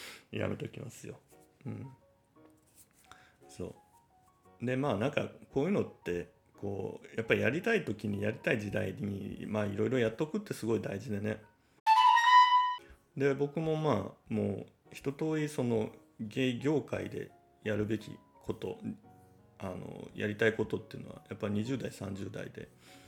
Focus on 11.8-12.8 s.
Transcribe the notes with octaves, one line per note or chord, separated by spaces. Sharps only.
A5
B5
A#5
A#6
B5